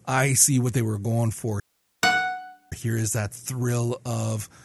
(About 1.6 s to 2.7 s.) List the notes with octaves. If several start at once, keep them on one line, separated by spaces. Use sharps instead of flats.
F#5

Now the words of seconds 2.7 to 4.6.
Here is that thrill of